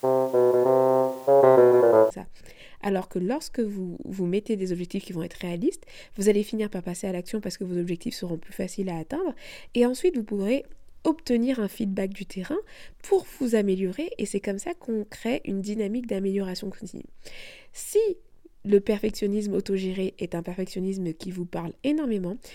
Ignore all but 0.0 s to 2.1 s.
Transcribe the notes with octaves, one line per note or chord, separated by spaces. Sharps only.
C3
B2
B2
C3
C#3
C3
B2
B2
A#2
A2